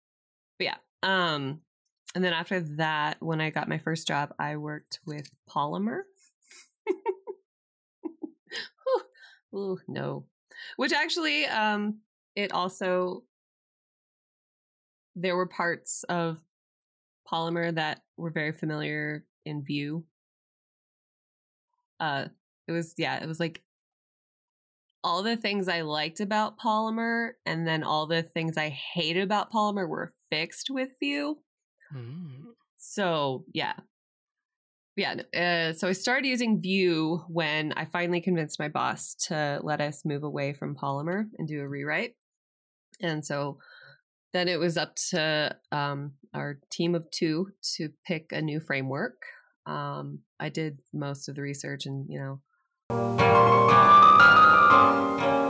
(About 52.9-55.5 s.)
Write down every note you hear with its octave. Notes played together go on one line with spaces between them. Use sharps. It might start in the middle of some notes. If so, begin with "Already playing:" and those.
Already playing: A#2 G3 A#3
A#2 G3 A#3 C#6
C6
C6
C#6
G3 B3 E4 G#4 D6
D6
D#6
G3 B3 E4 G#4 F6
D#6
D6
G3 A#3 C#4 C6
G3 A#3 C#4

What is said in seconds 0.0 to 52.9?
but yeah. Um, and then after that, when I got my first job, I worked with Polymer. Ooh, no, which actually, um, it also there were parts of Polymer that were very familiar in Vue. Uh, it was yeah, it was like all the things I liked about Polymer, and then all the things I hated about Polymer were fixed with Vue. Mm. So yeah, yeah. Uh, so I started using Vue when I finally convinced my boss to let us move away from Polymer and do a rewrite. And so then it was up to um, our team of two to pick a new framework. Um, I did most of the research and you know